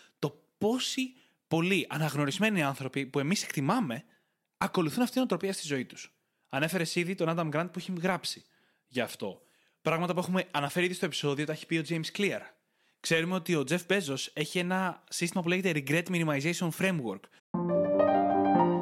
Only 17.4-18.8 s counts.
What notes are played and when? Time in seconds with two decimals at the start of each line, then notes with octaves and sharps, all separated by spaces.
17.54 F3 C5
17.69 D5
17.74 G2
17.84 D5
17.94 G2
17.99 D#5
18.07 G5
18.14 G2 F5
18.30 G2 G5
18.45 G5
18.55 F3 A#5